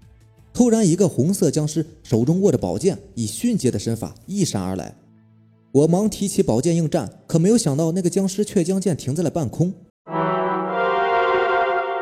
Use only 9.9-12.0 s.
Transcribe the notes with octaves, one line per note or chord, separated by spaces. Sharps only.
E3 F#3 E4 G4
F#4 G4 A#4 C5 F5